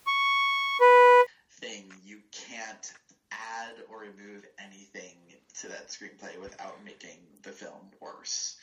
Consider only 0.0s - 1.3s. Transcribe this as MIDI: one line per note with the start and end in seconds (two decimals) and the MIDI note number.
0.07 0.77 85
0.81 1.21 71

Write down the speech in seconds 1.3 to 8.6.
thing. You can't add or remove anything to that screenplay without making the film worse.